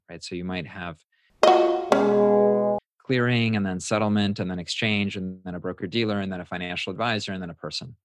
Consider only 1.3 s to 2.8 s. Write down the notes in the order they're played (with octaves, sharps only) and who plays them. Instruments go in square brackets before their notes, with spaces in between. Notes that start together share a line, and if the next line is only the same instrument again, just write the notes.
[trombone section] F4 [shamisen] F#4 D#5
[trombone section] B2 G#3 [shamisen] C#4